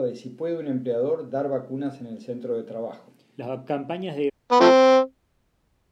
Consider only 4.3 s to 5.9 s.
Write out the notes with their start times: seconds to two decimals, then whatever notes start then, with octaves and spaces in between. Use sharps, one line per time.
4.52 B3
4.60 F3 A3 C4